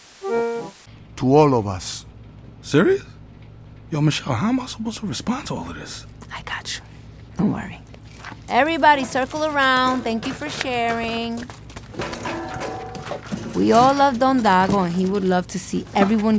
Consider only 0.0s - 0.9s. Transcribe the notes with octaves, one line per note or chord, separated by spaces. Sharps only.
G4
D2 A#3 A#4
C#3 E3 G3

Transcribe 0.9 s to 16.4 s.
To all of us. Serious? Yo, Michelle, how am I supposed to respond to all of this? I got you. Don't worry. Everybody, circle around. Thank you for sharing. We all love Don Dago, and he would love to see everyone